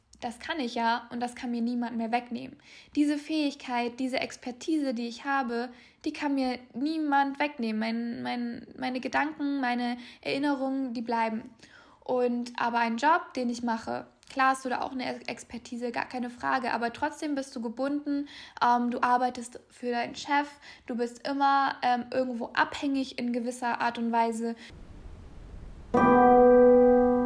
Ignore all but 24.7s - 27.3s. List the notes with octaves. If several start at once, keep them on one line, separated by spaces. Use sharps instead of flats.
B3 G4